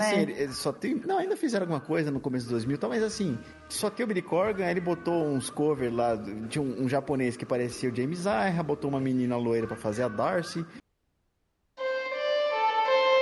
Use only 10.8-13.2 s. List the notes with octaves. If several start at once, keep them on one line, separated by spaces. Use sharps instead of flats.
C5
D5
A4
C5